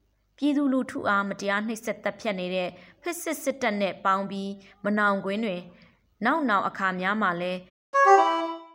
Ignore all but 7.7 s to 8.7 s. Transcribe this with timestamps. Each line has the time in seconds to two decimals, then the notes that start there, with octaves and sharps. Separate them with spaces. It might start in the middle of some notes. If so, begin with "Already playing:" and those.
7.94 C#5
8.06 G4
8.17 E4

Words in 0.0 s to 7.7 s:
ပြည်သူလူထုအားမတရားနှိပ်စက်တပ်ဖြတ်နေတဲ့ဖစ်စစ်စစ်တပ်နဲ့ပေါင်းပြီးမနောင်ကွင်းတွင်နောက်နောက်အခါများမှာလဲ